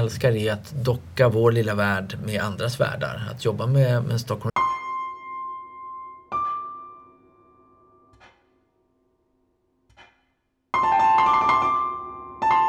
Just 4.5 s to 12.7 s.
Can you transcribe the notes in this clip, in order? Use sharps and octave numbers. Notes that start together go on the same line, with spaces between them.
C6
D6
C6
A5
G5
A5
C6
D6
C6
D6
C6
D6
A5
C6